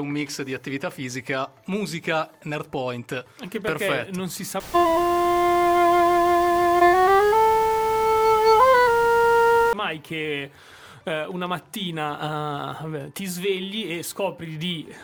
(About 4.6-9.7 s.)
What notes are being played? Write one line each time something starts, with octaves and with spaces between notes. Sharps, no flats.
F4
E4
F4
F4
F#4
G4
G#4
A4
C5
B4
A#4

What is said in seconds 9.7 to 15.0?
mai che eh, una mattina uh, ti svegli e scopri di